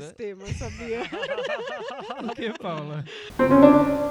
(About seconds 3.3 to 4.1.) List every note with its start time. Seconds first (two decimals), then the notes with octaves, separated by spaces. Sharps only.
3.39 C4
3.51 C#4
3.62 D4